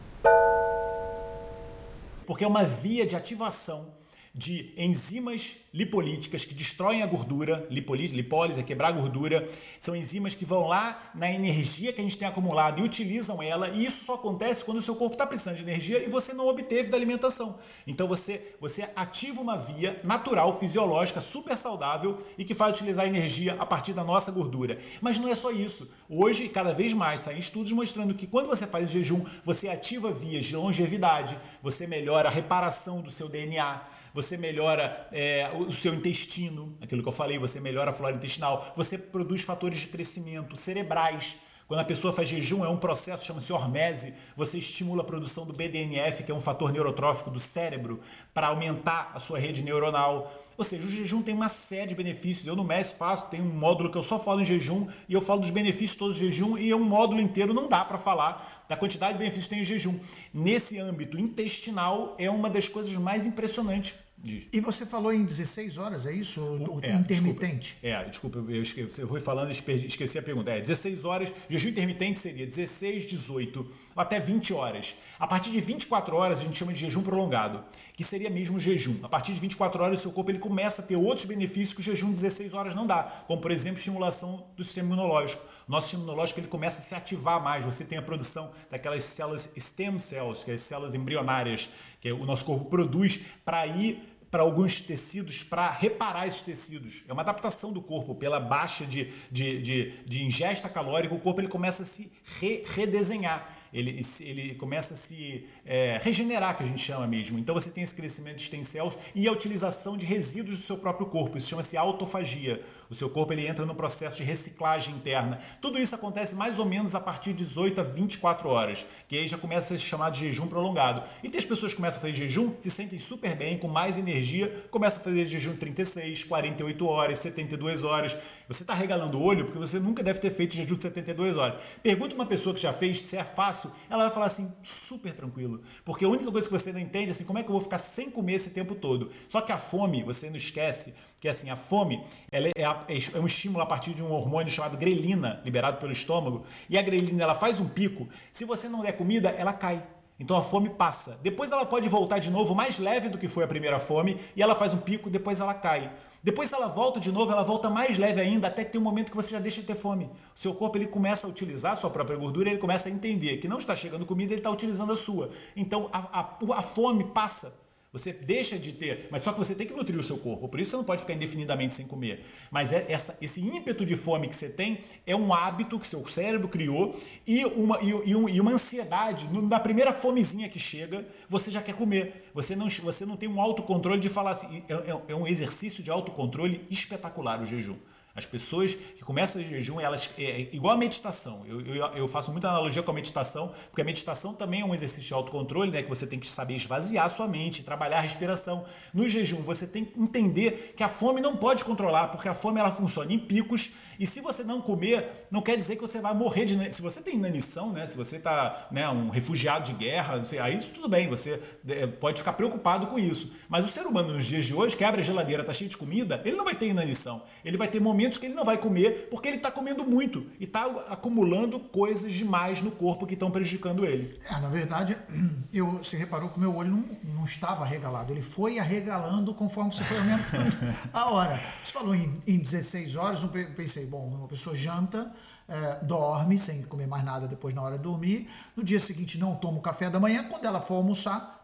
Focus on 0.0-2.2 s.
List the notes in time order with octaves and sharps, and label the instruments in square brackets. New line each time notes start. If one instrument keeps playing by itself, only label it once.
[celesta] A#4 C#5 E5 A5 F#6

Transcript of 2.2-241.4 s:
Porque é uma via de ativação de enzimas lipolíticas que destroem a gordura, lipólise, lipólise é quebrar a gordura, são enzimas que vão lá na energia que a gente tem acumulado e utilizam ela, e isso só acontece quando o seu corpo está precisando de energia e você não obteve da alimentação. Então você, você ativa uma via natural, fisiológica, super saudável e que faz utilizar energia a partir da nossa gordura. Mas não é só isso. Hoje, cada vez mais, saem estudos mostrando que quando você faz jejum, você ativa vias de longevidade, você melhora a reparação do seu DNA, você melhora é, o seu intestino, aquilo que eu falei, você melhora a flora intestinal, você produz fatores de crescimento cerebrais. Quando a pessoa faz jejum, é um processo, chama-se hormese, você estimula a produção do BDNF, que é um fator neurotrófico do cérebro, para aumentar a sua rede neuronal. Ou seja, o jejum tem uma série de benefícios. Eu no MES faço, tem um módulo que eu só falo em jejum e eu falo dos benefícios todos do jejum e é um módulo inteiro não dá para falar da quantidade de benefícios que tem o jejum. Nesse âmbito intestinal é uma das coisas mais impressionantes Diz. E você falou em 16 horas, é isso? O, é, intermitente? Desculpa, é, desculpa, eu, esqueci, eu fui falando e esqueci a pergunta. É, 16 horas, jejum intermitente seria 16, 18, até 20 horas. A partir de 24 horas a gente chama de jejum prolongado, que seria mesmo jejum. A partir de 24 horas o seu corpo ele começa a ter outros benefícios que o jejum de 16 horas não dá, como por exemplo estimulação do sistema imunológico. Nosso sistema imunológico ele começa a se ativar mais, você tem a produção daquelas células stem cells, que é as células embrionárias, que o nosso corpo produz para ir para alguns tecidos para reparar esses tecidos. É uma adaptação do corpo pela baixa de, de, de, de ingesta calórica, o corpo ele começa a se re, redesenhar ele, ele começa a se é, regenerar, que a gente chama mesmo. Então você tem esse crescimento de stem cells e a utilização de resíduos do seu próprio corpo. Isso chama-se autofagia. O seu corpo ele entra no processo de reciclagem interna. Tudo isso acontece mais ou menos a partir de 18 a 24 horas, que aí já começa a se chamar de jejum prolongado. E tem as pessoas que começam a fazer jejum, se sentem super bem, com mais energia, começam a fazer jejum 36, 48 horas, 72 horas. Você está regalando o olho porque você nunca deve ter feito jejum de 72 horas. Pergunta uma pessoa que já fez se é fácil ela vai falar assim, super tranquilo. Porque a única coisa que você não entende é assim, como é que eu vou ficar sem comer esse tempo todo? Só que a fome, você não esquece que assim, a fome ela é, é, um estímulo a partir de um hormônio chamado grelina, liberado pelo estômago, e a grelina ela faz um pico. Se você não der comida, ela cai. Então a fome passa. Depois ela pode voltar de novo mais leve do que foi a primeira fome e ela faz um pico, depois ela cai. Depois ela volta de novo, ela volta mais leve ainda, até que tem um momento que você já deixa de ter fome. O seu corpo ele começa a utilizar a sua própria gordura, ele começa a entender que não está chegando comida, ele está utilizando a sua. Então a, a, a fome passa. Você deixa de ter, mas só que você tem que nutrir o seu corpo, por isso você não pode ficar indefinidamente sem comer. Mas é essa, esse ímpeto de fome que você tem é um hábito que seu cérebro criou e uma, e, e, e uma ansiedade. Na primeira fomezinha que chega, você já quer comer. Você não, você não tem um autocontrole de falar assim. É, é, é um exercício de autocontrole espetacular o jejum. As pessoas que começam em jejum, elas é, é igual a meditação. Eu, eu, eu, faço muita analogia com a meditação, porque a meditação também é um exercício de autocontrole, né? Que você tem que saber esvaziar sua mente, trabalhar a respiração. No jejum, você tem que entender que a fome não pode controlar, porque a fome ela funciona em picos. E se você não comer, não quer dizer que você vai morrer de. Se você tem inanição, né? Se você está né, um refugiado de guerra, aí tudo bem, você é, pode ficar preocupado com isso. Mas o ser humano nos dias de hoje, que abre a geladeira, tá cheio de comida, ele não vai ter inanição. Ele vai ter momentos que ele não vai comer porque ele está comendo muito e está acumulando coisas demais no corpo que estão prejudicando ele. É, na verdade, eu, você reparou que o meu olho não, não estava arregalado, ele foi arregalando conforme você foi aumentando a hora. Você falou em, em 16 horas, eu pensei, bom, uma pessoa janta, é, dorme sem comer mais nada depois na hora de dormir. No dia seguinte não toma o café da manhã. Quando ela for almoçar,